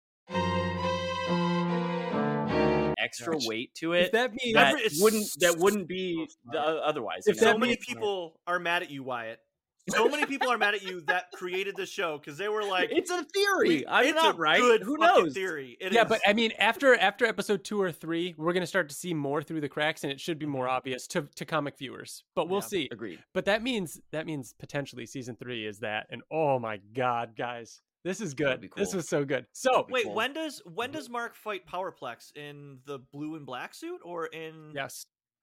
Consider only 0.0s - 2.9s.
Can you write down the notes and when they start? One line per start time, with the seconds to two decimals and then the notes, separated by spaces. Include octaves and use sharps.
0.30 F#2 F3 C5 A#5
0.77 C5 B5
1.26 F3
1.69 A#3 C4 B4
2.09 D3 A3
2.47 D2 D#3 C#4 G4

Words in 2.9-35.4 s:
extra Gosh. weight to If it that means that Every- wouldn't that wouldn't be the, otherwise If you know? so many people are mad at you, Wyatt. So many people are mad at you that created the show because they were like, it's a theory i'm it's not a right good who knows Theory. It yeah, is- but I mean, after after episode two or three, we're gonna start to see more through the cracks, and it should be more mm-hmm. obvious to to comic viewers. But we'll Yeah, see. agreed But that means that means potentially season three is that. And oh my god, guys, this is good. be This was so good. So wait, cool. when does when mm-hmm. does Mark fight Powerplex in the blue and black suit or in? yes,